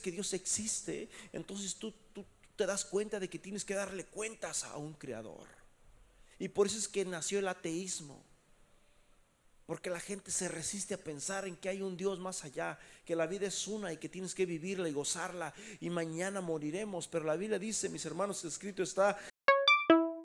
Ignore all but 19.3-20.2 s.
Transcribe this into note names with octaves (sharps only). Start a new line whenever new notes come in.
C#5
D6
E4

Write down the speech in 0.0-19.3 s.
que Dios existe, entonces tú, tú te das cuenta de que tienes que darle cuentas a un creador. Y por eso es que nació el ateísmo. Porque la gente se resiste a pensar en que hay un Dios más allá, que la vida es una y que tienes que vivirla y gozarla y mañana moriremos. Pero la Biblia dice, mis hermanos, escrito está